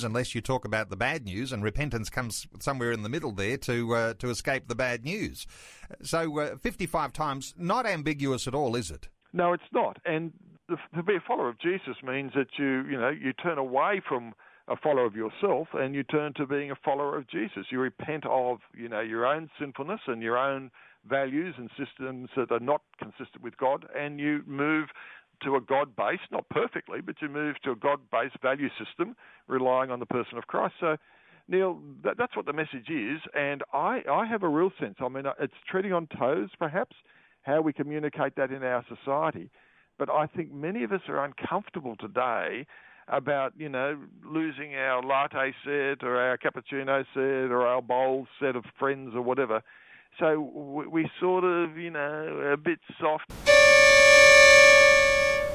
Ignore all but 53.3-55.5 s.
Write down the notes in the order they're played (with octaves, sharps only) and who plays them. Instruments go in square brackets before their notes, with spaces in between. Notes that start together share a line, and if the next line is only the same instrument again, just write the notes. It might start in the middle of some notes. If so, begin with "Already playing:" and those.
[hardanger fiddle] C#5 D5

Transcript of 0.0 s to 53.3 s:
unless you talk about the bad news, and repentance comes somewhere in the middle there to uh, to escape the bad news. So, uh, 55 times, not ambiguous at all, is it? No, it's not. And to be a follower of Jesus means that you, you know, you turn away from a follower of yourself and you turn to being a follower of Jesus. You repent of, you know, your own sinfulness and your own values and systems that are not consistent with God, and you move to a God-based, not perfectly, but you move to a God-based value system, relying on the person of Christ. So, Neil, that, that's what the message is, and I, I have a real sense. I mean, uh, it's treading on toes, perhaps, how we communicate that in our society. But I think many of us are uncomfortable today about, you know, losing our latte set or our cappuccino set or our bowl set of friends or whatever. So we sort of, you know, a bit soft,